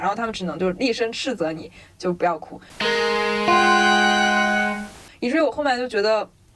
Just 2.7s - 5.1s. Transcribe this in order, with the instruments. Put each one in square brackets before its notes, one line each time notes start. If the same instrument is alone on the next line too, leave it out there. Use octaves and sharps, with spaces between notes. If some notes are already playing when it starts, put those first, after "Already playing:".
[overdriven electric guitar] G#3 [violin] A#4
[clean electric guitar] F4 [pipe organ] F#5 [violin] G5 F#6